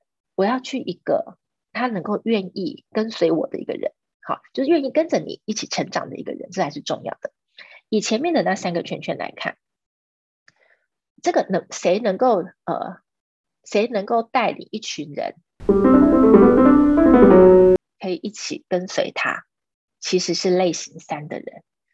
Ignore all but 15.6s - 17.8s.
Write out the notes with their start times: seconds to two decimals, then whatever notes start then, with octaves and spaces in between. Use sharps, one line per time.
15.69 G3
15.84 C4
15.93 D4
16.02 E4
16.12 C4
16.23 A3
16.34 G3
16.42 B3
16.57 C4
16.65 D4
16.97 E4
17.06 C4
17.14 B3
17.22 G3
17.30 F#3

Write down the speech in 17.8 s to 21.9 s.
可以一起跟随他，其实是类型三的人。